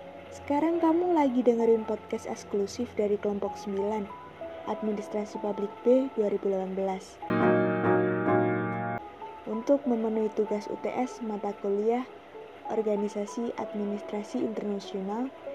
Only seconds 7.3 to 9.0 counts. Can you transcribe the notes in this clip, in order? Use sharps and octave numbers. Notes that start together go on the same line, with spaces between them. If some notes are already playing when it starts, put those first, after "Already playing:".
Already playing: A#2 F#3 A#3 D#4
A#2 F#3 A#3 D#4
A#2 F#3 A#3 D#4
A#2 F#3 A#3 D#4